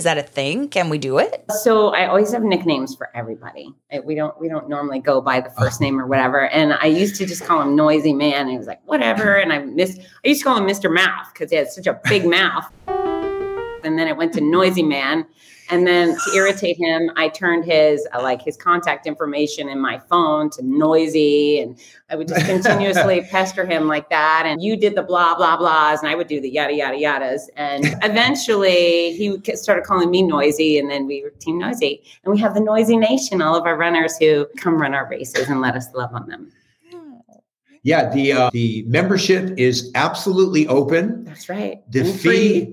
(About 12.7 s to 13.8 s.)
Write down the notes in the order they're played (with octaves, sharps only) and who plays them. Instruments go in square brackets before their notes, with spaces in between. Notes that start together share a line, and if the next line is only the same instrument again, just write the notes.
[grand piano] F#4 [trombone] G4
[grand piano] E4
G4
G4
A#4